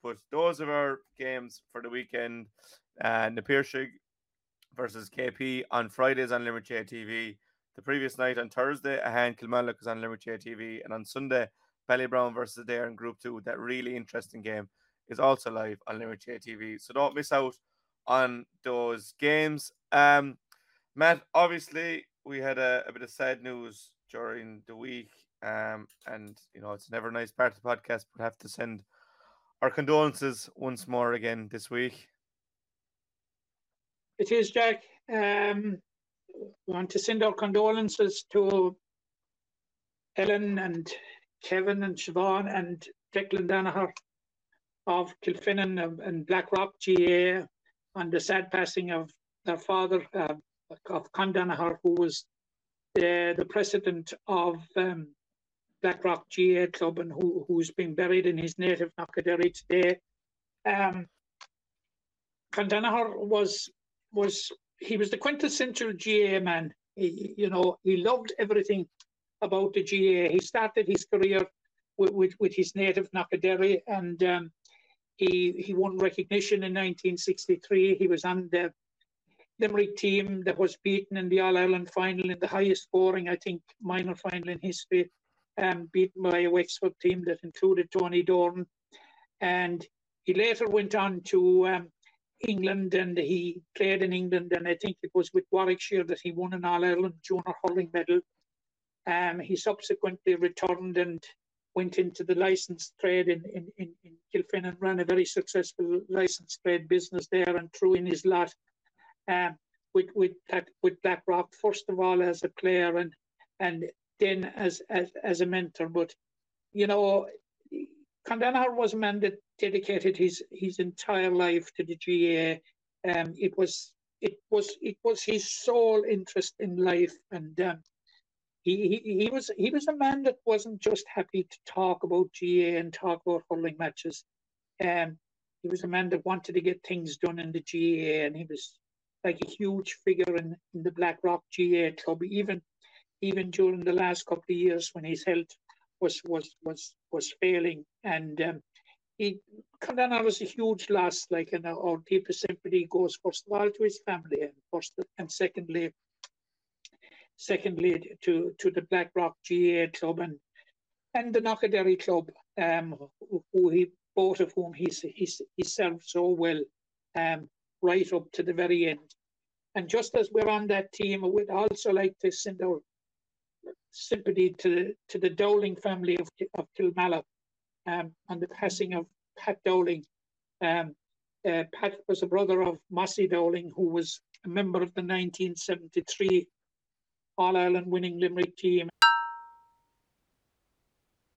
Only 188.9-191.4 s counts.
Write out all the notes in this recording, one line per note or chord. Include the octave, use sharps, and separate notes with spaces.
A#5 E6 G6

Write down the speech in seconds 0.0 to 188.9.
But those are our games for the weekend. And uh, the Piarsaigh versus KP on Fridays on Limerick TV. The previous night on Thursday, Ahane Kilmallock is on Limerick TV, and on Sunday, Ballybrown versus Dare in Group Two. That really interesting game is also live on Limerick TV. So don't miss out on those games. Um, Matt, obviously we had a, a bit of sad news during the week, um, and you know it's never a nice part of the podcast, but have to send our condolences once more again this week. It is, Jack. Um, want to send our condolences to Ellen and Kevin and Siobhan and Declan Danaher of Kilfinane and Blackrock GA on the sad passing of their father, uh, of Con Danaher, who was the, the president of um, Blackrock GA Club and who, who's been buried in his native Knockaderry today. Um, was was he was the quintessential GA man. He, you know, he loved everything about the GA. He started his career with, with, with his native Knockaderry and um, he he won recognition in 1963. He was on the Limerick team that was beaten in the All Ireland final in the highest scoring, I think, minor final in history, um, beaten by a Wexford team that included Tony Doran. And he later went on to um, England and he played in England. And I think it was with Warwickshire that he won an All Ireland junior hurling medal. Um, he subsequently returned and went into the licensed trade in, in, in, in Kilfin and ran a very successful licensed trade business there and threw in his lot um, with with with BlackRock first of all as a player and and then as as, as a mentor. But you know, Con Danaher was a man that dedicated his his entire life to the GA. Um, it was it was it was his sole interest in life and um, he, he, he was he was a man that wasn't just happy to talk about GA and talk about hurling matches. Um, he was a man that wanted to get things done in the GA, and he was like a huge figure in, in the Blackrock GA club. Even even during the last couple of years when his health was was was was failing, and um, he Con Danaher was a huge loss. Like, and our deepest sympathy goes first of all to his family, and first and secondly secondly to, to the Blackrock GA club and and the Knockaderry club, um, who he both of whom he's he's he served so well, um, right up to the very end. And just as we're on that team, would also like to send our sympathy to the, to the Dowling family of of Kilmallock, um, on the passing of Pat Dowling. Um, uh, Pat was a brother of Mossy Dowling, who was a member of the 1973 all Ireland winning Limerick team.